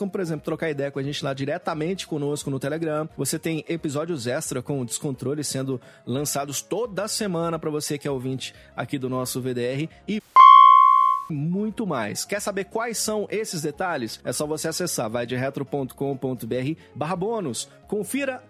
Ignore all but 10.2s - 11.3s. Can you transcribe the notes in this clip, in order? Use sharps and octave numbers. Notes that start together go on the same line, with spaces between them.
C6 C#6